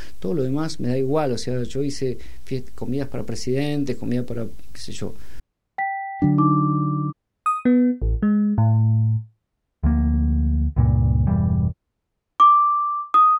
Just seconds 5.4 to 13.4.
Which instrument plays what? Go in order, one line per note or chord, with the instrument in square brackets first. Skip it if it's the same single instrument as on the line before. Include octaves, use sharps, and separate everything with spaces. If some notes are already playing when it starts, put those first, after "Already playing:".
[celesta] G5 B6
[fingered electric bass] D3 F#3 D4
[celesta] D#4 D6
[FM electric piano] D#6
B3
A1
G#3
A2
[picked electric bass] D2 F3 A#3
C#2 G2 A#2
E1 G2 E3 G3
[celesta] D6
D#6